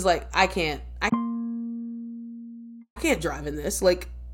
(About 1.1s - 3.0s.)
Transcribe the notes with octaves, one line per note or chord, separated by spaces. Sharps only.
A#3 C6